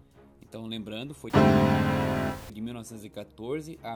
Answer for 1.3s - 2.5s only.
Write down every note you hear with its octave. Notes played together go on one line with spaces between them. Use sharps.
F2 G#2 D3 G3 A3 C4